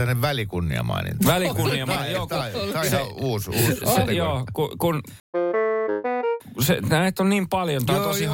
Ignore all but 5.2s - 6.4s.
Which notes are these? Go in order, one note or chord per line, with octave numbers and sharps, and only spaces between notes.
F3
A3
G#2
B3
A#4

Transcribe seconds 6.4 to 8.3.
se, näitä on niin paljon, tämä on tosi joo.